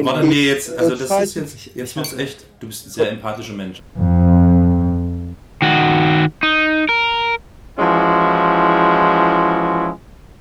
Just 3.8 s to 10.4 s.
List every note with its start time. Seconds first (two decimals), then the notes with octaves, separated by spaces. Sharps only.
4.01 F2
5.62 D#3 F#4
6.43 D#4
6.89 A#4
7.79 E3 F3 G#3 C#4 E4 F#4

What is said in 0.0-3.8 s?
Warte, nee, jetzt, also das Scheiße. ist jetzt, jetzt wird's echt, du bist ein sehr empathischer Mensch.